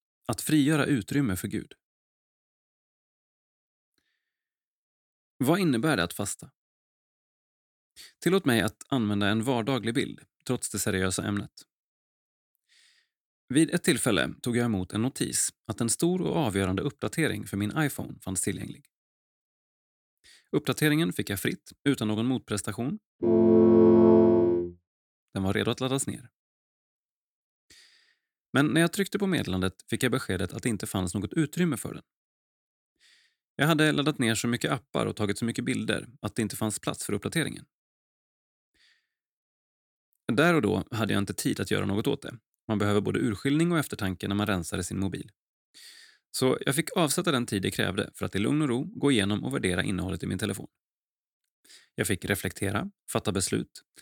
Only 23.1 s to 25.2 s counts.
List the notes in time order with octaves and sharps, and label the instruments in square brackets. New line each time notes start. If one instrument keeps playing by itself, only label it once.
[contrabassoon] F2 [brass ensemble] A2 A3